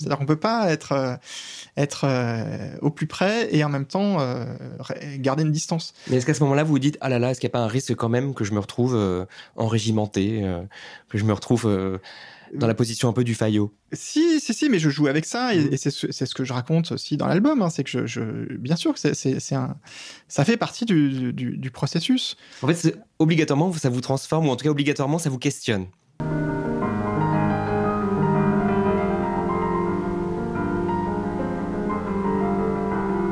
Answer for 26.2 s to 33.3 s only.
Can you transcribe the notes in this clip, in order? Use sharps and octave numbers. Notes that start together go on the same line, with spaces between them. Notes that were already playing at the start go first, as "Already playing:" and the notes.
Already playing: C3 D#3 A#3
D4
C3
A#3
G#2 C6
G#3
C6
D#3 A#5
G#2 G#5
G#2 G5
G#3 G#5
G#2 D#6
G3
D#3
A#5
G#2
G#2
F5
G3
F2 D#5
F5
F3
G5
C3 A#5
F2 A#5
C6
F2
A#5
F3 C6
G2
F3
D3
A#3
G2
F3
G2 A#5
G#3
F3
C4
G2
G#3
F2 C6
G3 C6
D3 A#5
F2 F5
F2
G3
C2
F3